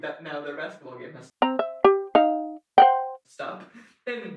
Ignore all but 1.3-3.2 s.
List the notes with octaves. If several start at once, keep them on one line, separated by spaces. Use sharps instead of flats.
C4 A#5
E5
G4
D#4 F5
C5 F#5 G5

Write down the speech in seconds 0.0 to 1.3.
that now their basketball game has